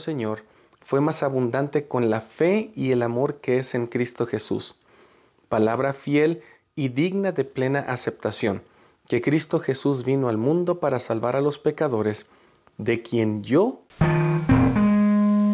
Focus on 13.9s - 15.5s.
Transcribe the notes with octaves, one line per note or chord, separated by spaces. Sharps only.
D#3 F3
E1 A#2 C4
G#3